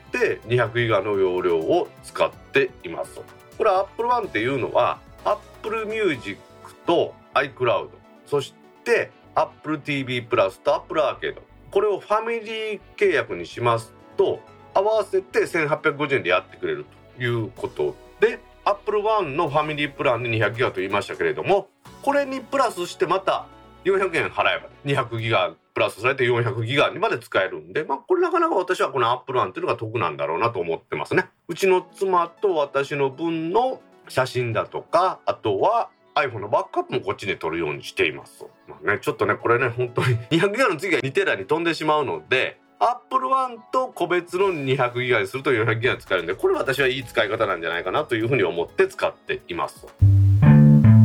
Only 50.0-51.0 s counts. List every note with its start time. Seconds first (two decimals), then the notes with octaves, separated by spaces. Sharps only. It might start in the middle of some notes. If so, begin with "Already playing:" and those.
50.02 G2
50.42 D3 A3
50.84 A2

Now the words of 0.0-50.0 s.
て200ギガの容量を使っています これ Apple One っていうのは Apple Music と iCloud そして Apple TV プラスと Apple Arcade これをファミリー契約にしますと 合わせて1850円でやってくれる ということで Apple One のファミリープランで200ギガと言いましたけれども これにプラスしてまた 400円払えば200ギガプラスされて400ギガにまで使えるんで、まあ、これなかなか私はこのアップルワンっていうのが得なんだろうなと思ってますね。うちの妻と私の分の 写真だとか、あとは iPhone のバックアップもこっちで取るようにしています。まあね、ちょっとね、これね、本当に200ギガの次が2テラに飛んでしまうので、Apple One と個別の200ギガにすると400ギガ使えるんで、これ私はいい使い方なんじゃないかなというふうに思って使っています。